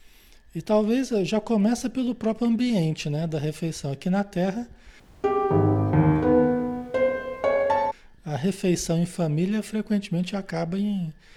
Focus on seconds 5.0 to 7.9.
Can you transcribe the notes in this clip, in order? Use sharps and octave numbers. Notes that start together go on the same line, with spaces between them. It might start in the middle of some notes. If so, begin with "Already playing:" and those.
G4
G#1
D#2
B3
C5
C#5
A5